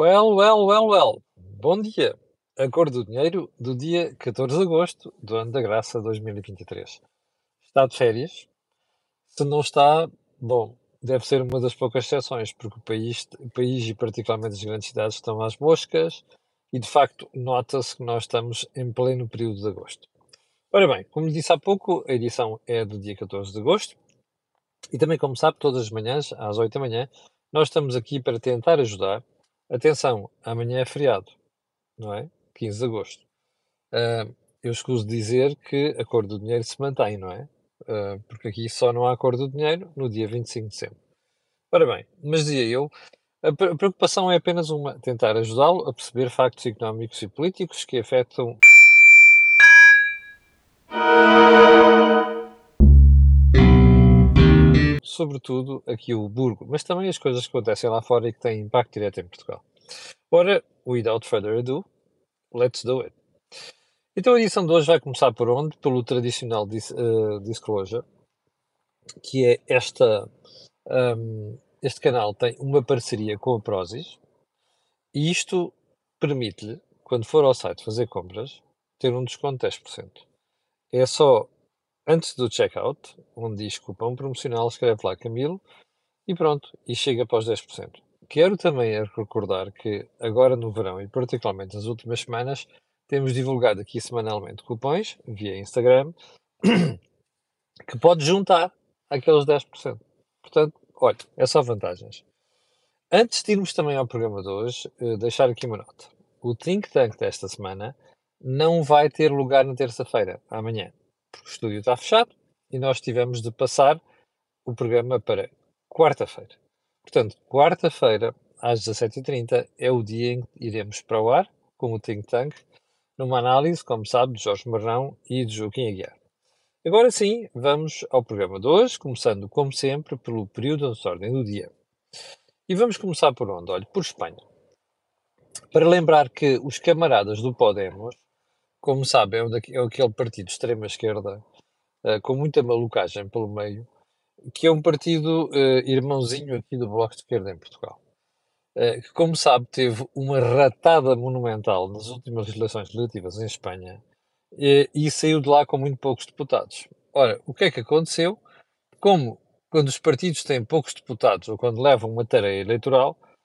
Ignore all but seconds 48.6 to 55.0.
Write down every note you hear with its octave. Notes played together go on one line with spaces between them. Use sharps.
D7
G#6
A3 E4 A#4 D#5 F#5
C#2
B1 C3
D#2 C3 D#3
D3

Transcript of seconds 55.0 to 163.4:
sobretudo, aqui o Burgo, mas também as coisas que acontecem lá fora e que têm impacto direto em Portugal. Ora, without further ado, let's do it. Então a edição de hoje vai começar por onde? Pelo tradicional dis, uh, disclosure, que é esta. Um, este canal tem uma parceria com a Prozis e isto permite-lhe, quando for ao site fazer compras, ter um desconto de 10%. É só antes do checkout, onde diz cupom promocional, escreve lá Camilo e pronto, e chega para os 10%. Quero também recordar que agora no verão e particularmente nas últimas semanas temos divulgado aqui semanalmente cupons via Instagram que pode juntar aqueles 10%. Portanto, olha, é só vantagens. Antes de irmos também ao programa de hoje, eh, deixar aqui uma nota. O Think Tank desta semana não vai ter lugar na terça-feira, amanhã, porque o estúdio está fechado e nós tivemos de passar o programa para quarta-feira. Portanto, quarta-feira, às 17h30, é o dia em que iremos para o ar com o Think Tank numa análise, como sabe, de Jorge Marrão e de Joaquim Aguiar. Agora sim, vamos ao programa de hoje, começando, como sempre, pelo período de ordem do dia. E vamos começar por onde? Olha, por Espanha. Para lembrar que os camaradas do Podemos, como sabem, é, é aquele partido de extrema-esquerda, uh, com muita malucagem pelo meio, que é um partido uh, irmãozinho aqui do Bloco de Esquerda em Portugal. Eh, que, como sabe, teve uma ratada monumental nas últimas eleições legislativas em Espanha e, e saiu de lá com muito poucos deputados. Ora, o que é que aconteceu? Como quando os partidos têm poucos deputados ou quando levam uma tarefa eleitoral,